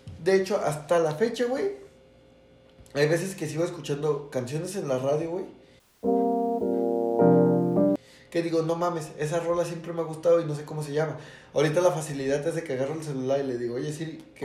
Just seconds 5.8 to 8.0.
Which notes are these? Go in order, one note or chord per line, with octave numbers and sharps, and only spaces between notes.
G3 A#3 C4 A#4
A#2 G3 C4 A#4
C3 F3 D4 A#4
G3 D4 G4